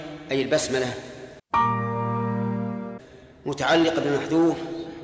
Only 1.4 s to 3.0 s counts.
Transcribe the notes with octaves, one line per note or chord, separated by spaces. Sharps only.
A#2 G3 A#3 A#5 D6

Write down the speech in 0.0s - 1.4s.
أي البسملة